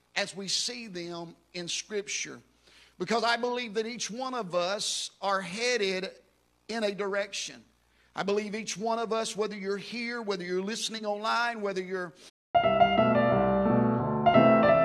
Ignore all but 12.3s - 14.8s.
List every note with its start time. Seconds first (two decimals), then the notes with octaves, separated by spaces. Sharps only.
12.55 F5
12.64 C2 E5
12.80 F5
12.97 B2 A3 E5
13.15 D5
13.31 C2
13.65 B2 A3
14.00 D2
14.26 F5
14.34 C3 E3 A3 C4 E5
14.63 D5
14.68 E5